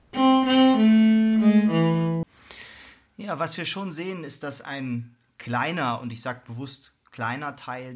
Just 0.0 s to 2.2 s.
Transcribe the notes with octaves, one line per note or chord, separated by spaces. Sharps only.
C4
C4
A3
G#3
E3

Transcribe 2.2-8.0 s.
Ja, was wir schon sehen, ist, dass ein kleiner, und ich sage bewusst kleiner Teil